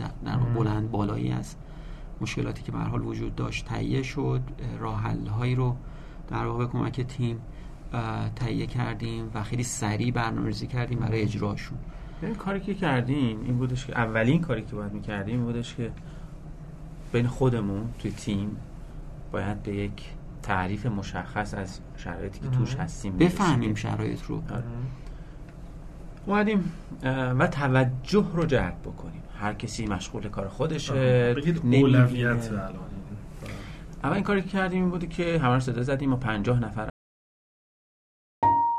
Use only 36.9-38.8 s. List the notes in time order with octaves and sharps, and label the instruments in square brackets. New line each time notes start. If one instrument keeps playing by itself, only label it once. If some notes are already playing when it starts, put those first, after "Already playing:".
[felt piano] A#5